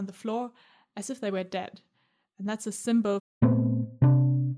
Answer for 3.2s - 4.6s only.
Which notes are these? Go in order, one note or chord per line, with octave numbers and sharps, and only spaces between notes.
A#2 A3 B3 C4
C3 D4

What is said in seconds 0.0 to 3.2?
on the floor as if they were dead and that's a symbol